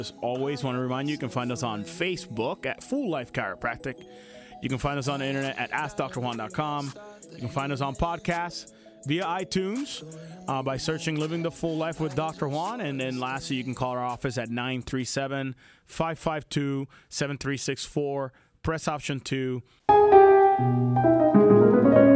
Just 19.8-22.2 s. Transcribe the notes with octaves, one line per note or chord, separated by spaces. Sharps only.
G#4 G#5
G4 G5
B2
G5
E4 E5
D#4 D#5
G#3 G#4
A#2 G#3 G#4
A#3 A#4
B3 B4
C#4 C#5
D#5
C#4 C#5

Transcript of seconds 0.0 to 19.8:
As always, want to remind you, you can find us on Facebook at Full Life Chiropractic. You can find us on the internet at AskDrJuan.com. You can find us on podcasts via iTunes uh, by searching Living the Full Life with Dr. Juan. And then lastly, you can call our office at 937 552 7364. Press option two